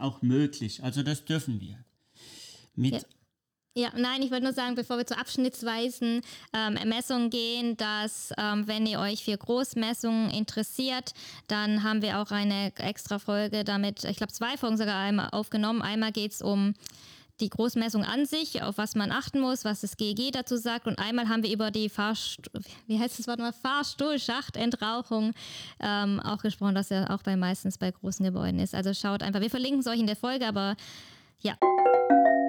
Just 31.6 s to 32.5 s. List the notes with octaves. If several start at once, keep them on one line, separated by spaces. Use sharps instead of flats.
F#4 G5
G5
B4
F#5
C#4 F5
E5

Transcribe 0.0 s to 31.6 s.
auch möglich. Also das dürfen wir. Mit Ja. Ja, nein, ich wollte nur sagen, bevor wir zu abschnittsweisen ähm, Messungen gehen, dass ähm, wenn ihr euch für Großmessungen interessiert, dann haben wir auch eine extra Folge damit, ich glaube zwei Folgen sogar einmal aufgenommen. Einmal geht es um die Großmessung an sich, auf was man achten muss, was das GEG dazu sagt. Und einmal haben wir über die Fahrst wie heißt das Wort mal? Fahrstuhlschachtentrauchung ähm, auch gesprochen, das ja auch bei meistens bei großen Gebäuden ist. Also schaut einfach, wir verlinken es euch in der Folge, aber ja,